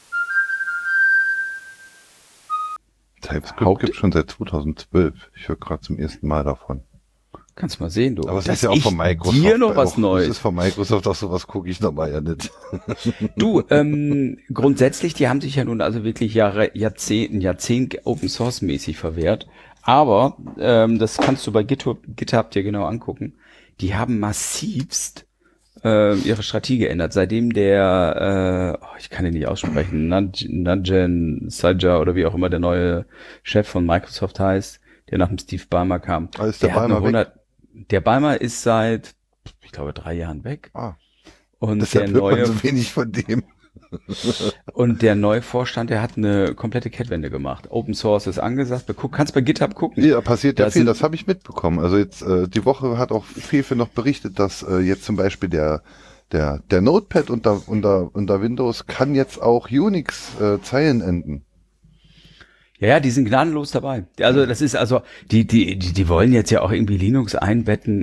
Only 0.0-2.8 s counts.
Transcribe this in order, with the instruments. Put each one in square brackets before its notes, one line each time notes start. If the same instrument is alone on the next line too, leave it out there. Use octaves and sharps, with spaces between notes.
[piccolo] F6
G6
G6
F6
G6
D#6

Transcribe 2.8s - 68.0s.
TypeScript Haupt gibt schon seit 2012. Ich höre gerade zum ersten Mal davon. Kannst mal sehen, du. Aber es ist ja auch von Microsoft. Dir noch was Neues. Das ist von Microsoft, auch sowas gucke ich nochmal ja nicht. Du, ähm, grundsätzlich, die haben sich ja nun also wirklich Jahre, Jahrzehnte, Jahrzehnt Open Source mäßig verwehrt. Aber ähm, das kannst du bei GitHub, GitHub dir genau angucken. Die haben massivst äh, ihre Strategie geändert. Seitdem der, äh, oh, ich kann ihn nicht aussprechen, Nadjen Sajja oder wie auch immer der neue Chef von Microsoft heißt, der nach dem Steve Ballmer kam. Ah, ist der, der, Ballmer eine 100, der Ballmer ist seit, ich glaube, drei Jahren weg. Ah, Und der deshalb hört man neue, so wenig von dem. Und der neue Vorstand, der hat eine komplette Kettwende gemacht. Open Source ist angesagt. Du kannst bei GitHub gucken. Ja, passiert ja Da viel, das habe ich mitbekommen. Also jetzt, äh, die Woche hat auch Fefe noch berichtet, dass äh, jetzt zum Beispiel der, der, der Notepad unter, unter, unter Windows kann jetzt auch Unix-Zeilen enden. Ja, ja, die sind gnadenlos dabei. Also das ist also die die die, die wollen jetzt ja auch irgendwie Linux einbetten